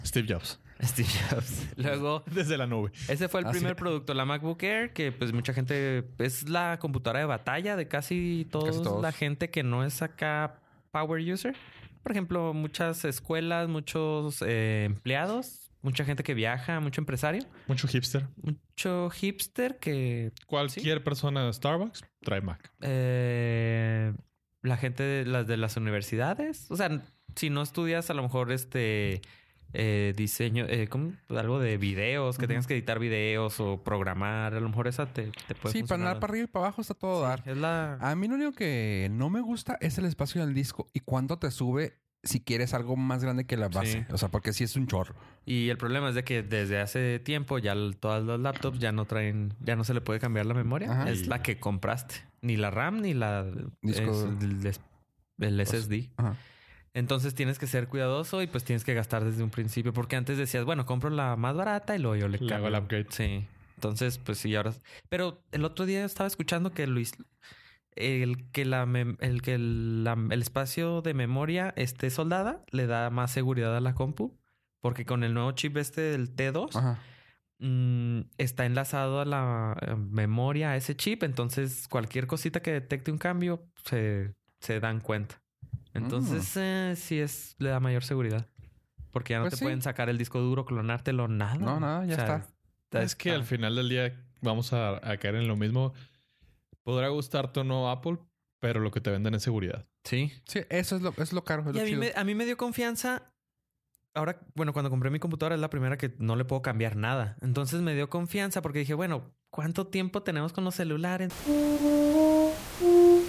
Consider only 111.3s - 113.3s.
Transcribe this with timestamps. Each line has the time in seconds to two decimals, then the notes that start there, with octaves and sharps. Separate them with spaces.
111.47 D4
111.80 D4
112.14 D#4
112.82 F4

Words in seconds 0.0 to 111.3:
Steve Jobs. Steve Jobs. Luego, Desde la nube. ese fue el Ah, primer sí. producto, la MacBook Air, que pues mucha gente es la computadora de batalla de casi todos, Casi todos. la gente que no es acá power user. Por ejemplo, muchas escuelas, muchos eh, empleados, mucha gente que viaja, mucho empresario, Mucho hipster. mucho hipster que Cualquier persona de Starbucks trae Mac. eh, la gente de las de las universidades, o sea, si no estudias a lo mejor este eh, diseño, eh, ¿cómo? algo de videos, que tengas que editar videos o programar, a lo mejor esa te, te puede Sí, para andar para arriba y para abajo está todo dar. Es la A mí lo único que no me gusta es el espacio del disco y cuánto te sube si quieres algo más grande que la base. Sí. O sea, porque sí es un chorro. y el problema es de que desde hace tiempo ya todas las laptops ya no traen, ya no se le puede cambiar la memoria, Ajá. es la que compraste, ni la RAM ni la Disco- es el, SSD. Ajá. Entonces tienes que ser cuidadoso y pues tienes que gastar desde un principio. Porque antes decías, bueno, compro la más barata y luego yo le Le hago el upgrade. Sí. Entonces, pues sí, ahora. Pero el otro día estaba escuchando que Luis. El que la el que la- el espacio de memoria esté soldada le da más seguridad a la compu. Porque con el nuevo chip este del T2 Ajá. mm, está enlazado a la eh, memoria, a ese chip. Entonces, cualquier cosita que detecte un cambio se, se dan cuenta. Entonces, eh, sí es, le da mayor seguridad. Porque ya no Pues te sí. pueden sacar el disco duro, clonártelo, nada. No, nada, ya está. Es que al final del día vamos a, a caer en lo mismo. Podrá gustarte o no Apple, pero lo que te venden es seguridad. Sí. Sí, eso es lo, es lo caro. Es Y lo a mí, me, a mí me dio confianza. Ahora, bueno, cuando compré mi computadora es la primera que no le puedo cambiar nada. Entonces me dio confianza porque dije, bueno, ¿cuánto tiempo tenemos con los celulares?